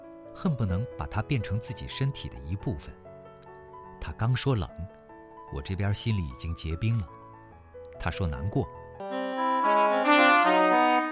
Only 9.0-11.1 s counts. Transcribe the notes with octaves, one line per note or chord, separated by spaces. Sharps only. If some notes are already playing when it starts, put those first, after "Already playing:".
Already playing: G3
C4
E4
G#3 C#4
C4
D4
F4
F#3 D#4
B3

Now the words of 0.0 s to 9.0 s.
恨不能把他变成自己身体的一部分。他刚说冷，我这边心里已经结冰了；他说难过，